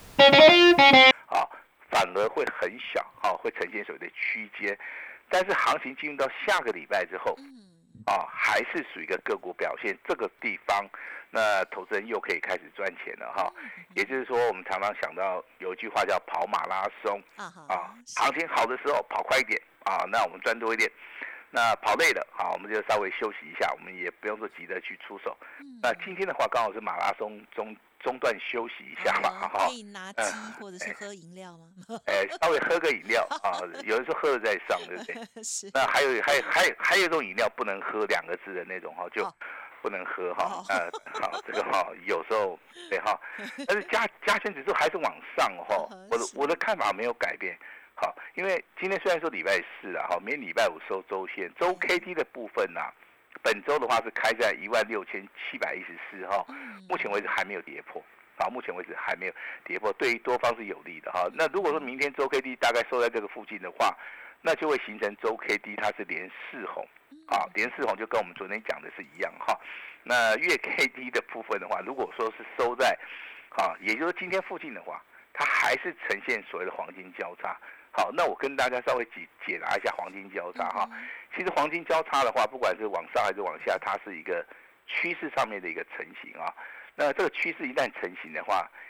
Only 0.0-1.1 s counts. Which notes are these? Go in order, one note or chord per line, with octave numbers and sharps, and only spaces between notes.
C#4
C#4
D#4
F4
C#4
C4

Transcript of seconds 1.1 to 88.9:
啊，反而会很小，啊，会呈现所谓的区间。但是行情进入到下个礼拜之后，嗯，啊，还是属于一个个股表现，这个地方，那投资人又可以开始赚钱了哈。也就是说，我们常常想到有一句话叫跑马拉松啊行情好的时候跑快一点啊，那我们赚多一点。那跑累了，好，我们就稍微休息一下，我们也不用说急着去出手。嗯那今天的话，刚好是马拉松中中段休息一下嘛，啊哈可，以拿鸡或者是喝饮料吗？哎，稍微喝个饮料 啊，有人说喝了再上，对不对？是那还有还有还有还有一种饮料不能喝两个字的那种哈，就哦不能喝哈哦。呃，好，这个哈有时候对哈，但是加加权指数还是往上哈嗯。我的我的看法没有改变。好，因为今天虽然说礼拜 四啊，哈，明天礼拜五收周线，周 K D 的部分呐、本周的话是开在一万六千七百一十四哈，嗯目前为止还没有跌破。啊，目前为止还没有跌破，对于多方是有利的哈。那如果说明天周 K D 大概收在这个附近的话，那就会形成周 K D 它是连四红，啊，连四红就跟我们昨天讲的是一样哈。那月 K D 的部分的话，如果说是收在，啊，也就是今天附近的话，它还是呈现所谓的黄金交叉。好，那我跟大家稍微解解答一下黄金交叉哈。其实黄金交叉的话，不管是往上还是往下，它是一个趋势上面的一个成型啊。那这个趋势一旦成型的话，